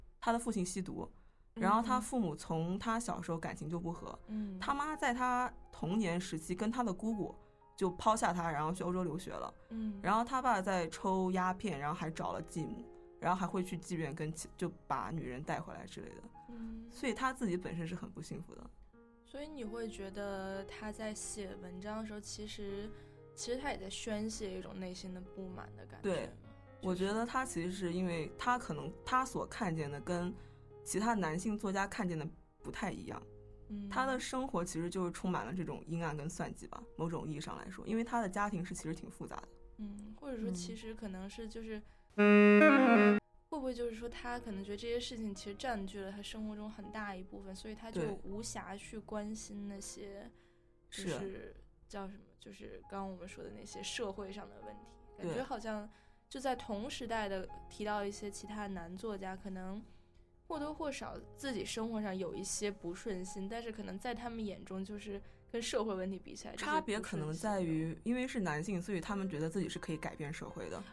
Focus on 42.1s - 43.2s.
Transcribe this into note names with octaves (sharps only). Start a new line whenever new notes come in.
G#3
D#4
C#4
C4
A#3
G#3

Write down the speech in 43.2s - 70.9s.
会不会就是说他可能觉得这些事情其实占据了他生活中很大一部分，所以他就无暇去关心那些就是叫什么，就是刚刚我们说的那些社会上的问题。感觉好像就在同时代的提到一些其他男作家可能。或多或少自己生活上有一些不顺心，但是可能在他们眼中就是跟社会问题比起来，差别可能在于，因为是男性，所以他们觉得自己是可以改变社会的。